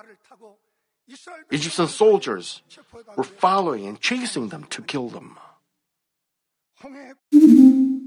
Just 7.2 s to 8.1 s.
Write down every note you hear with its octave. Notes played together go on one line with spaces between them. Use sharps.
D4
D#4
A#3
C4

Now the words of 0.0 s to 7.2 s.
Egyptian soldiers were following and chasing them to kill them.